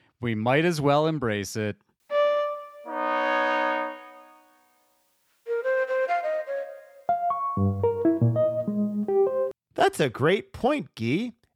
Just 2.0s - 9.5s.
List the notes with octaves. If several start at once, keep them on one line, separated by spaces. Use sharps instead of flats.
D5
B3 D#4 C#5
A#4
C5
C5
F5
D#5
C#5
F5
C#6
G2
A#4
E4
A#2
D#5
G#3
G4
C5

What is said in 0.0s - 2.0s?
We might as well embrace it.